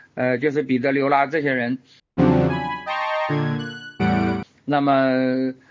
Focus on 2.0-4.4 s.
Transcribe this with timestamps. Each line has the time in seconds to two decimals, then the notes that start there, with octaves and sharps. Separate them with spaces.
2.17 E2 C#3 F3 F#3 C4 D4
2.49 G#5 B5
2.86 D#5 G5 A5 A#5 C6 C#6
3.28 A#2 D3 G#6
3.59 F#6
3.99 E2 A2 G3 F#5 D7